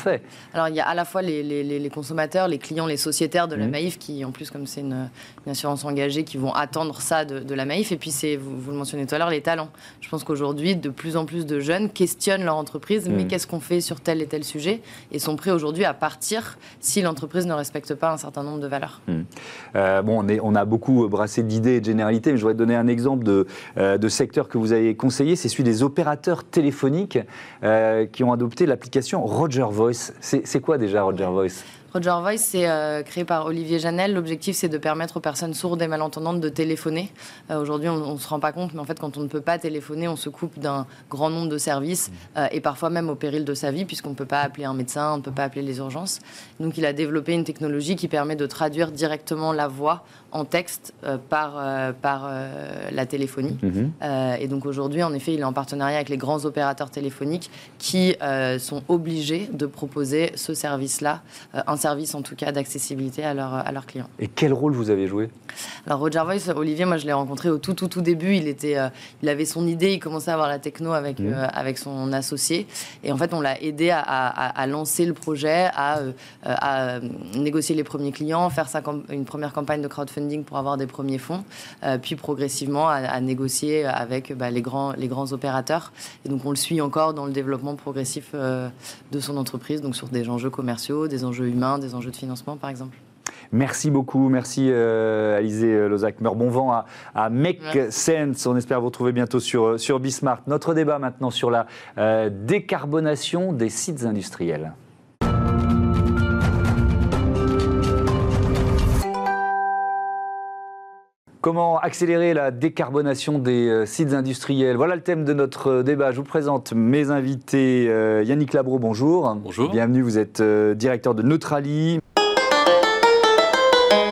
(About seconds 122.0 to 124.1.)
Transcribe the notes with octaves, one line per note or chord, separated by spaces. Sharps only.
G#4
C5
D4
F3
A4
A#4
A4
E5
C5
B4
G#3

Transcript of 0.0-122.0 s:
fait. Alors, il y a à la fois les, les, consommateurs, les clients, les sociétaires de la mm-hmm. Maïf qui, en plus, comme c'est une, assurance engagée, qui vont attendre ça de, la Maïf. Et puis, c'est, vous, vous, le mentionnez tout à l'heure, les talents. Je pense qu'aujourd'hui, de plus en plus de jeunes questionnent leur entreprise, mais mm. qu'est-ce qu'on fait sur tel et tel sujet Et sont prêts aujourd'hui à partir si l'entreprise ne respecte pas un certain nombre de valeurs. Mm. Euh, bon, on, est, on a beaucoup brassé d'idées et de généralités, mais je voudrais donner un exemple de, euh, de secteur que vous avez conseillé, c'est celui des opérateurs téléphoniques euh, qui ont adopté l'application Roger Voice. C'est quoi déjà Roger Voice? Roger Voice, c'est euh, créé par Olivier Janel. L'objectif, c'est de permettre aux personnes sourdes et malentendantes de téléphoner. Euh, aujourd'hui, on ne se rend pas compte, mais en fait, quand on ne peut pas téléphoner, on se coupe d'un grand nombre de services mmh. euh, et parfois même au péril de sa vie, puisqu'on ne peut pas appeler un médecin, on ne peut pas appeler les urgences. Donc, il a développé une technologie qui permet de traduire directement la voix en texte par, par la téléphonie. Mmh. et donc, aujourd'hui, en effet, il est en partenariat avec les grands opérateurs téléphoniques qui sont obligés de proposer ce service-là, un service en tout cas d'accessibilité à, leur, à leurs clients. Et quel rôle vous avez joué? Alors Roger Voice, Olivier, moi je l'ai rencontré au tout tout tout début. Il était, il avait son idée, il commençait à avoir la techno avec mmh. avec son associé, et en fait on l'a aidé à, à, lancer le projet, à, à négocier les premiers clients, faire sa une première campagne de crowdfunding pour avoir des premiers fonds, puis progressivement à, négocier avec bah, les grands les grands opérateurs. Et donc on le suit encore dans le développement progressif de son entreprise, donc sur des enjeux commerciaux, des enjeux humains, des enjeux de financement par exemple. Merci beaucoup, merci euh, Alizé Lozac. Meurs bon vent à, à Make Sense. On espère vous retrouver bientôt sur, euh, sur Bismart. Notre débat maintenant sur la euh, décarbonation des sites industriels. Comment accélérer la décarbonation des euh, sites industriels? Voilà le thème de notre euh, débat. Je vous présente mes invités. Euh, Yannick Labro, bonjour. Bonjour. Bienvenue, vous êtes directeur de Neutrali.